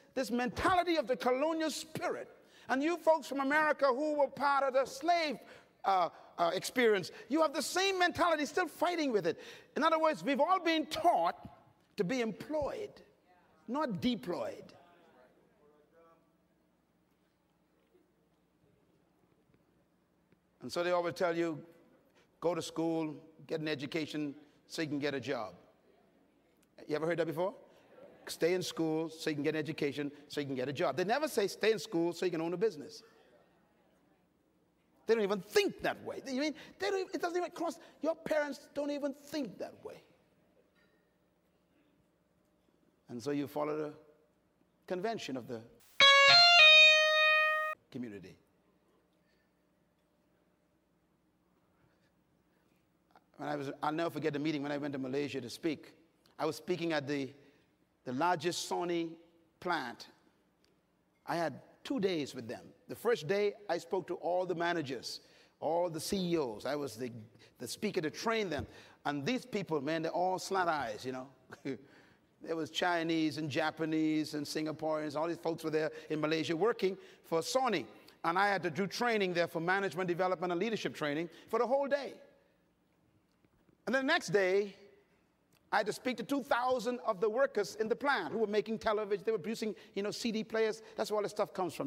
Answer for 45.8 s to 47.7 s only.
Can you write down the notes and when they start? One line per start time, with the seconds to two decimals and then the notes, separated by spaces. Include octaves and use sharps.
46.01 C#5
46.30 F5
46.59 D#5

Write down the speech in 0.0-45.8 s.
this mentality of the colonial spirit. And you folks from America who were part of the slave uh, uh, experience, you have the same mentality, still fighting with it. In other words, we've all been taught to be employed, not deployed. And so they always tell you go to school, get an education so you can get a job. You ever heard that before? Stay in school so you can get an education so you can get a job. They never say stay in school so you can own a business. They don't even think that way. You mean they don't, it doesn't even cross. Your parents don't even think that way. And so you follow the convention of the